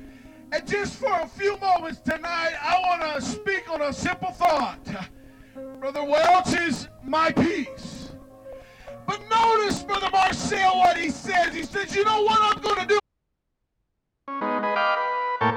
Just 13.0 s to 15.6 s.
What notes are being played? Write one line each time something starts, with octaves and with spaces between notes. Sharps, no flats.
C#4
G#3 B3 D#4
G#4 B4 D#5
D#5 F5 G5 B5 D6
B4
A2 A#3 C#5 G5 A5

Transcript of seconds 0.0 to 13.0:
And just for a few moments tonight, I want to speak on a simple thought. Brother Welch is my peace. But notice, Brother Marcel, what he says. He says, You know what I'm going to do?